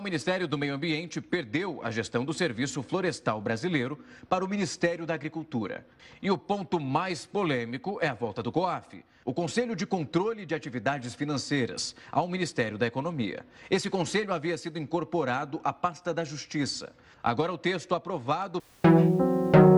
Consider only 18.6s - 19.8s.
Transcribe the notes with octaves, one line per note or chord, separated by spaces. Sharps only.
E3 F#3
C4
D#3 F#3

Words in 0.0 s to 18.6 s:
o Ministério do Meio Ambiente perdeu a gestão do Serviço Florestal Brasileiro para o Ministério da Agricultura. E o ponto mais polêmico é a volta do COAF, o Conselho de Controle de Atividades Financeiras, ao Ministério da Economia. Esse conselho havia sido incorporado à pasta da Justiça. Agora, o texto aprovado